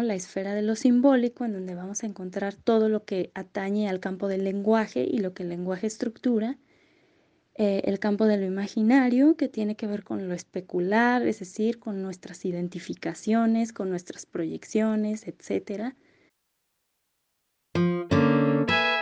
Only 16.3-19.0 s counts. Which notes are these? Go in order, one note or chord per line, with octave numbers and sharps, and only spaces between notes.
F3
D3 A#3 C#4
B4 E5 G#5